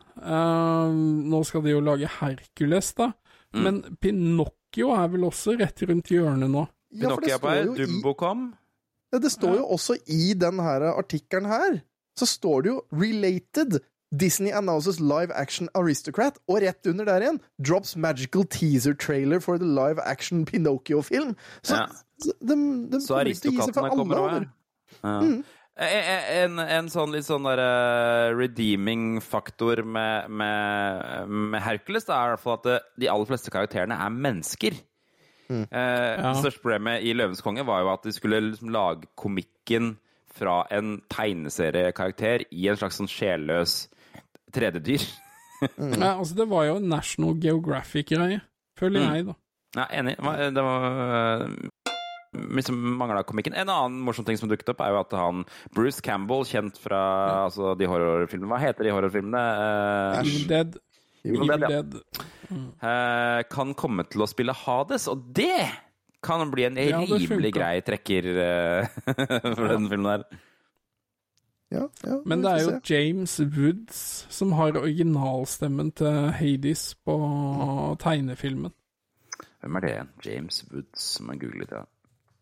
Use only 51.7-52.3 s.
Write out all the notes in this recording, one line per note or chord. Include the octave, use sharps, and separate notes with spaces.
F5